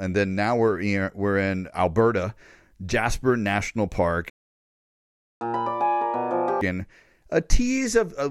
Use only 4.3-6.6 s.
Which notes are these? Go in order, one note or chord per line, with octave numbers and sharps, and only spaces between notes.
A#2
B5
D5
G#5
A#4
B2
F3
G4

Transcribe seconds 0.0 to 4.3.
and then now we're in, we're in Alberta, Jasper National Park,